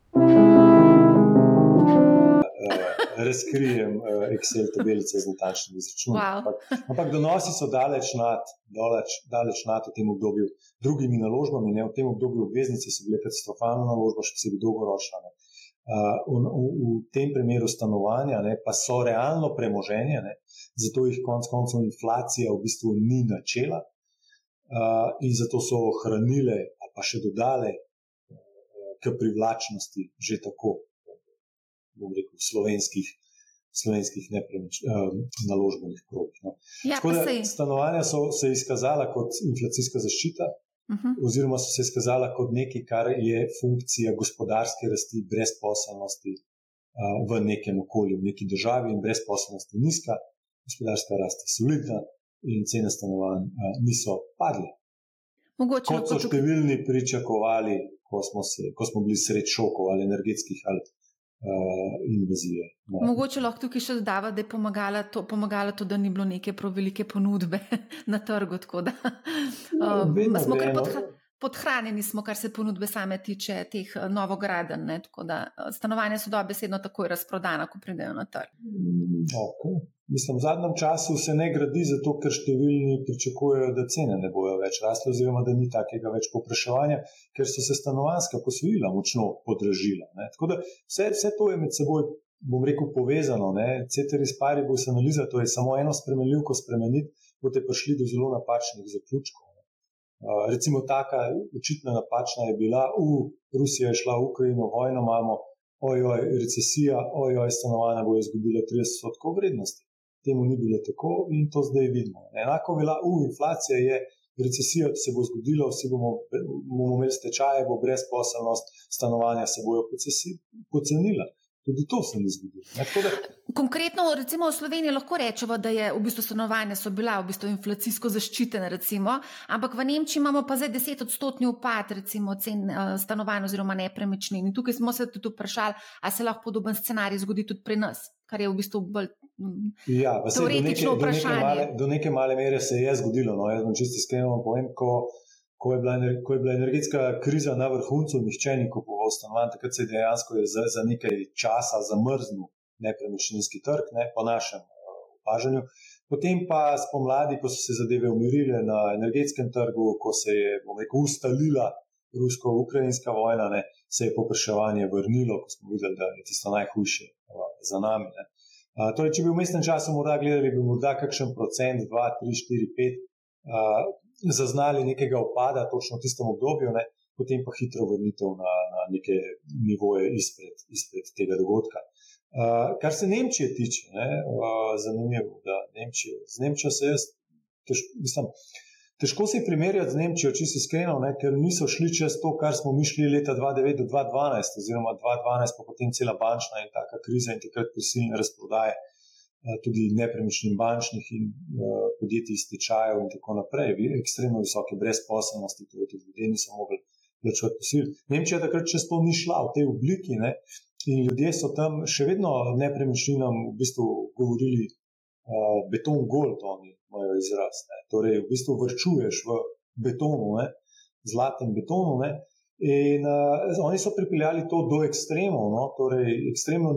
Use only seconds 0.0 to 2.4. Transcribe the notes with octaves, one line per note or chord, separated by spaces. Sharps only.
C3 E4
G#3
C3
D#3
C3
G#3
C3
D#3
F3 D4
C4
E4